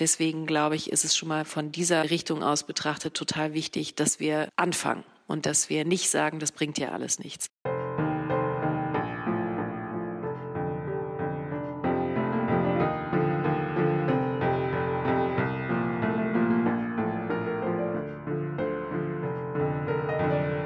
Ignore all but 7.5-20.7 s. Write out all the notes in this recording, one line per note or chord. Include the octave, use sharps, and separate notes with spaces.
F1 C5
D#2 D#3
F1 C5
D#2 D#3
A#1
A2 F3
A#1
A2 F3
F1 A4
F2 D3
F1 G4
F2 D3
F1 D4
F2 C3 F3 C4
F1 A3
A#3
F2 C3 F3
D4
F4
D#2 D#4
D3 F3
D#2
D3 F3
F1 C4
F2 C3
F1
F2 C3
C2
A#2 F3
C2 A3
A3
A#2 F3 A#3
A#3
A#1 A#3
A2 F3 A4
A#1 A#4
A#4
A2 F3 C5
D5
D2
D3 F3
D2 C5
D3 F3
F1
F2 D3
F1 A#4
D#5
F2 D3
D5